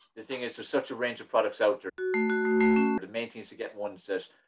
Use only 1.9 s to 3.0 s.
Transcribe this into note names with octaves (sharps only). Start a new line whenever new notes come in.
F#4
A3
F#4
A3
A3
C#4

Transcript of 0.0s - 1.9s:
the thing is there's such a range of products out there.